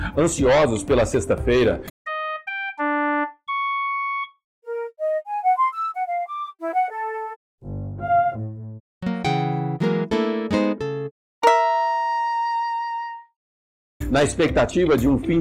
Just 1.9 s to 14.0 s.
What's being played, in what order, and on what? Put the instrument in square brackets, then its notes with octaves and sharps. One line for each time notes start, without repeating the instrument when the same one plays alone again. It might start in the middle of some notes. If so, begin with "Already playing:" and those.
[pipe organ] D#5
G5
D4
C#6
[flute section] A#4
D#5
G#5
F#5
C6
E6
F#5
F5
D6
E4
F#5
A4
[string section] G1
F5
A2
[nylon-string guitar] F#3 A#3
C#3 E3 G#4 F#5 G5
E3 F#3 G#3 A#3 A4 A#4
A3 A#3 D4 E4 A4
G#3 B3 D#4 C5
C#3 A4
[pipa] A#4 E5 [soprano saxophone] A#5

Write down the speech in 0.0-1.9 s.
Ansiosos pela sexta-feira,